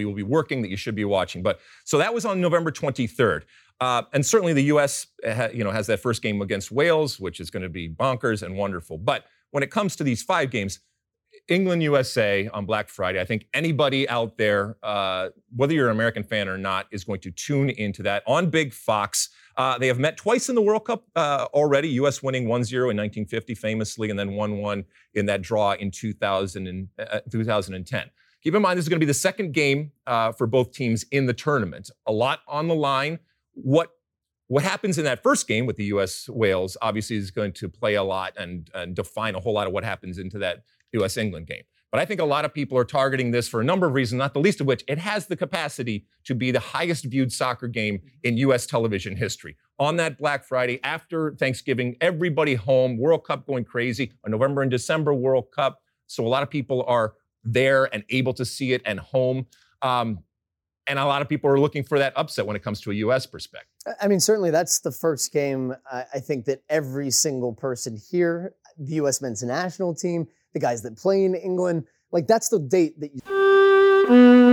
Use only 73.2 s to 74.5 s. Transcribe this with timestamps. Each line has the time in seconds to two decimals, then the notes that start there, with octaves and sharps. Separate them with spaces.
73.31 G4
74.07 B3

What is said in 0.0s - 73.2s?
will be working that you should be watching. But so that was on November 23rd. Uh, and certainly the U.S. Ha, you know has that first game against Wales, which is going to be bonkers and wonderful. But when it comes to these five games, England USA on Black Friday, I think anybody out there, uh, whether you're an American fan or not, is going to tune into that on Big Fox. Uh, they have met twice in the World Cup uh, already, U.S. winning 1 0 in 1950 famously, and then 1 1 in that draw in 2000 and, uh, 2010. Keep in mind, this is going to be the second game uh, for both teams in the tournament. A lot on the line. What what happens in that first game with the U.S. Wales obviously is going to play a lot and, and define a whole lot of what happens into that U.S. England game. But I think a lot of people are targeting this for a number of reasons, not the least of which it has the capacity to be the highest viewed soccer game in U.S. television history. On that Black Friday after Thanksgiving, everybody home, World Cup going crazy, a November and December World Cup. So a lot of people are there and able to see it and home. Um, and a lot of people are looking for that upset when it comes to a U.S. perspective. I mean, certainly that's the first game I I think that every single person here, the U.S. men's national team, the guys that play in England, like that's the date that you